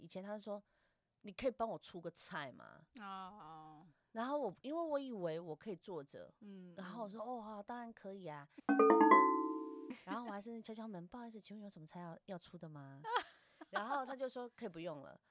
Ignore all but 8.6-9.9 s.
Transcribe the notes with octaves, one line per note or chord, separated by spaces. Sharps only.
C#4
A4
E4
D#4
F#4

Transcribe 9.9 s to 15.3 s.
然后我还甚至敲敲门， 不好意思，请问有什么菜要要出的吗？然后他就说可以不用了。